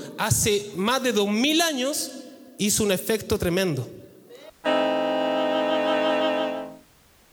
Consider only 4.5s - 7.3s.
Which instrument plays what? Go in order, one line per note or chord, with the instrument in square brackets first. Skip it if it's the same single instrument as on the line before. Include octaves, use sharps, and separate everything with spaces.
[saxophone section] E3 A3 C4 D#4